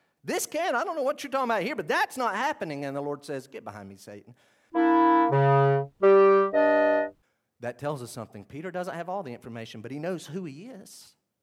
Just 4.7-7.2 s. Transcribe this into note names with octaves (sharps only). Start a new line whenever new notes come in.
A#3 D4 E4
C#3
G3 G4
G2 D4 D#5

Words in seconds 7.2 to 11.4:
That tells us something. Peter doesn't have all the information, but he knows who he is,